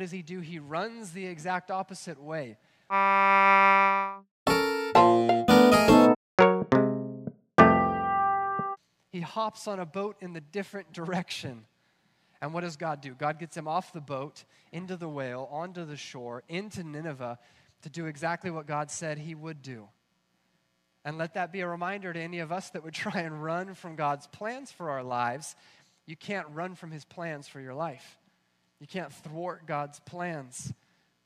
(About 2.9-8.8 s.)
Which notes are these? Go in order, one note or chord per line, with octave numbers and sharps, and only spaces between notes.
G3
C#4 A4 A#4
A#2 F3 F4 A5
F5
A3 B3 D4 A#4
G#4 A#4 D#5
B3 C#4 D#4 A4 C5
F#3 A#4 C#5
C3 G#3
C2 F2 A3 G4